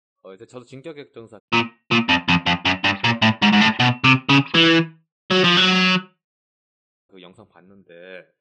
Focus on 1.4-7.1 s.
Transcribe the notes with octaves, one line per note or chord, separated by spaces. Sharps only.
A#2
A#2
F2
F2
F2
F#2
G2
A#2
A2
G#2
G#2
A2
B2
C3
C#3
E3
F#3
F3
F#3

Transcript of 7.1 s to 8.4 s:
그 영상 봤는데